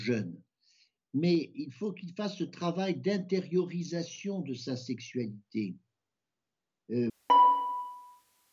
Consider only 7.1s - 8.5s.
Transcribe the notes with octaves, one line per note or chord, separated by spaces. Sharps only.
B5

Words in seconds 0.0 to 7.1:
jeunes, mais il faut qu'il fasse ce travail d'intériorisation de sa sexualité. Euh,